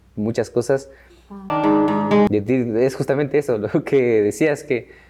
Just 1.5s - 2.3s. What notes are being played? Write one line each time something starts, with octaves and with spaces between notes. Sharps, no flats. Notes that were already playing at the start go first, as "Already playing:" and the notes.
Already playing: D#3 D4
G#2
G#2
G#3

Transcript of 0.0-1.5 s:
muchas cosas. Ah.